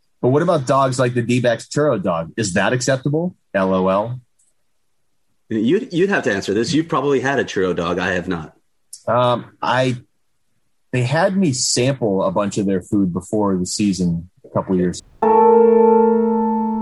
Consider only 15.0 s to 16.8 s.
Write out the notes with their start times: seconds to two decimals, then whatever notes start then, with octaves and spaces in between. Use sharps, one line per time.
15.22 A3 A4 A#4